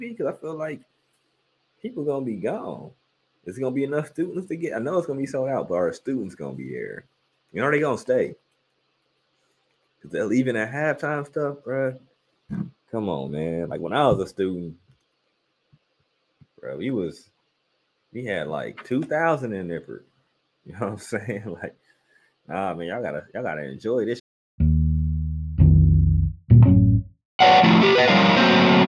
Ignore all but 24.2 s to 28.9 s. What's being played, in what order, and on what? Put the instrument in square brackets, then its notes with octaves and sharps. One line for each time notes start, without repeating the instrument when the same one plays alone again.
[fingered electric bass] D#2
B1 F2 D#3
D1 G2 A#2
A1 F#2 C#4
[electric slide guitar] B4 C#5 D5 F5 F#5
F3 A3 E4
A3 G4
B4 D#5
F3 G3 D#4 A#4 C#5 F5
F#3 A3 A#3 C4 C5 C#5